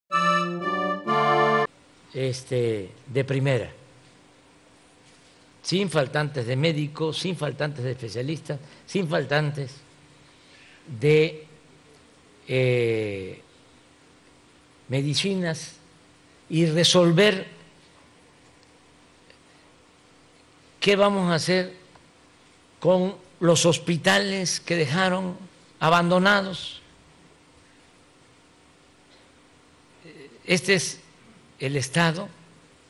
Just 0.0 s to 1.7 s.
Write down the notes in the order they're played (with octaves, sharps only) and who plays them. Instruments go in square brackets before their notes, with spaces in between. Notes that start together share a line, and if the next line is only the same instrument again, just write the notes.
[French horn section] F3 [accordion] D5 E6
[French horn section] G2 F#3 [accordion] D5
[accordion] D3 F4 D5 [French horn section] A3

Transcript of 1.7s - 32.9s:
este, de primera sin faltantes de médicos, sin faltantes de especialistas, sin faltantes de eh, medicinas y resolver qué vamos a hacer con los hospitales que dejaron abandonados. Este es el Estado,